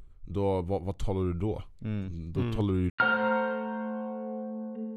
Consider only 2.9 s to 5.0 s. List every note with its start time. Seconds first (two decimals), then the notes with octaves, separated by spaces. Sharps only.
3.00 A3 C5 F#5 A#5 F6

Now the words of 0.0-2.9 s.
då, vad, vad talar du då? mm. Då Mm. talar du